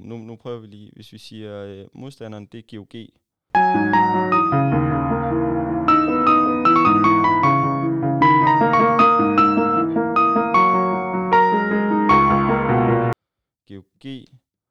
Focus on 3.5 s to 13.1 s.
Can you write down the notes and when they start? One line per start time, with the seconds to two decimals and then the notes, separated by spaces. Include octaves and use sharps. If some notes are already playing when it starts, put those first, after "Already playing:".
3.55 F#3 G#5
3.74 G#2
3.93 F#3 A#5
4.14 F#3
4.32 E3 D#6
4.52 C#3
4.72 D#2
4.91 C#3
5.10 A#3
5.30 E3
5.50 E3
5.68 E3
5.88 D#4 E6
6.08 B3
6.27 D#4 D#6
6.46 B3
6.65 E3 E6
6.76 C#6
6.85 G#2 D#6
7.04 E3 C#6
7.24 E3 B5
7.43 C#3 C#6
7.63 C#3
7.82 E3
8.02 C#3
8.21 D#3 B5
8.41 D#4
8.47 A#5
8.61 A#3
8.73 C#6
8.80 A#3
8.99 A#3 D#6
9.19 G#2
9.38 G#2 E6
9.57 A#3
9.76 E3
9.96 A#3
10.15 E3 D#6
10.36 A#3
10.54 F#3 C#6
10.73 F#3
10.93 F#3
11.13 F#3
11.32 A#4 A#5
11.52 G#3
11.71 G#3
11.91 D#4
12.09 C#2 C#6
12.30 C#2
12.49 A#3
12.69 B2
12.88 A#2